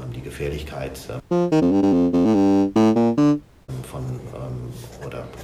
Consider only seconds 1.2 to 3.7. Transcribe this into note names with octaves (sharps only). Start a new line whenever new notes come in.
F3
D#3
F2
G2
G2
F2
F2
A2
G2
A2
A#2
D3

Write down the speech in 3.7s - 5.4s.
von, oder